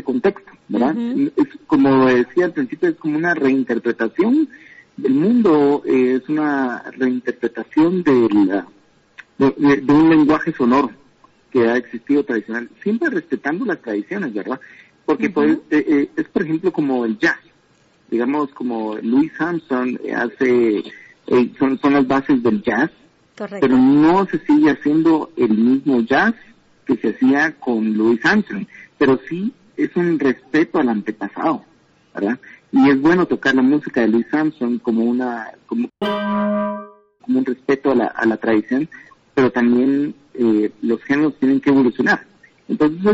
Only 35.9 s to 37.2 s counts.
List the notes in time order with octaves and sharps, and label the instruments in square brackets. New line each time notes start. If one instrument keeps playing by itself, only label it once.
[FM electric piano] G#3 D#5 B5 D6 G6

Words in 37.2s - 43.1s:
como un respeto a la, a la tradición pero también eh, los géneros tienen que evolucionar. Entonces